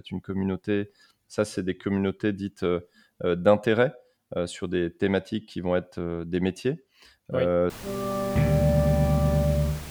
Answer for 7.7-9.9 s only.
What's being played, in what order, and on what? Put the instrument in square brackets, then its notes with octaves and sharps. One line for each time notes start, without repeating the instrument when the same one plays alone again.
[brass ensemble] B2 G3 D5
[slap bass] D2 A#2 D#3